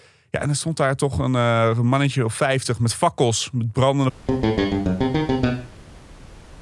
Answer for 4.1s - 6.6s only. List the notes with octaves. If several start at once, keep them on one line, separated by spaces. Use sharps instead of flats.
C3
A2
G2
G2
F#2
C3
D#3
C3
B2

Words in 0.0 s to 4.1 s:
Ja, en er stond daar toch een, een mannetje of vijftig met fakkels, met brandende